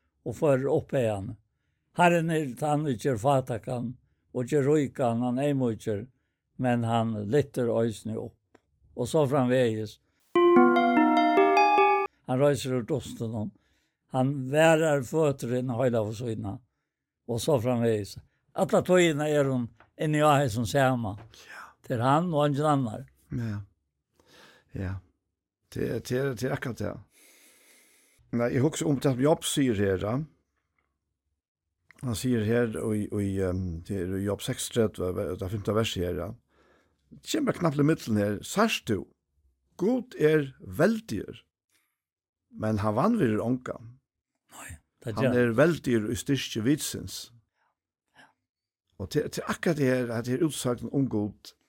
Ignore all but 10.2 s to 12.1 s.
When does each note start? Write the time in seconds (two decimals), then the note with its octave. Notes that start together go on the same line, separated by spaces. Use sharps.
10.35 F4
10.56 B3
10.76 F5
10.97 D#4
11.17 F5
11.37 G4
11.57 G#5
11.78 G4